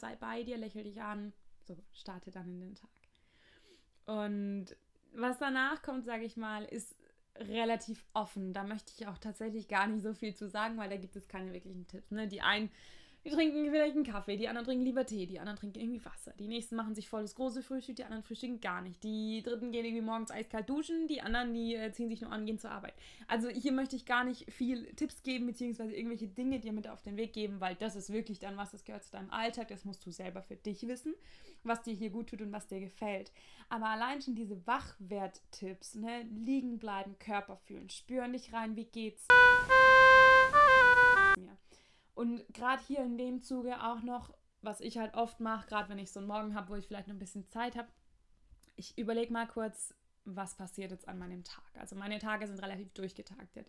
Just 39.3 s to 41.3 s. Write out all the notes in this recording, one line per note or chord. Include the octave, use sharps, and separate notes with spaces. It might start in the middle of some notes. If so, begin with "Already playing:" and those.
Already playing: B4
C5
D5
C5
B4
B4
G4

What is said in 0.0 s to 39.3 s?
sei bei dir, lächel dich an. So, starte dann in den Tag. Und was danach kommt, sage ich mal, ist relativ offen. Da möchte ich auch tatsächlich gar nicht so viel zu sagen, weil da gibt es keine wirklichen Tipps. Ne? Die einen die trinken vielleicht einen Kaffee, die anderen trinken lieber Tee, die anderen trinken irgendwie Wasser. Die nächsten machen sich voll das große Frühstück, die anderen frühstücken gar nicht. Die dritten gehen irgendwie morgens eiskalt duschen, die anderen, die äh, ziehen sich nur an, gehen zur Arbeit. Also hier möchte ich gar nicht viel Tipps geben, beziehungsweise irgendwelche Dinge dir mit auf den Weg geben, weil das ist wirklich dann was, das gehört zu deinem Alltag, das musst du selber für dich wissen, was dir hier gut tut und was dir gefällt. Aber allein schon diese Wachwert-Tipps, ne, liegen bleiben, Körper fühlen, spüren dich rein, wie geht's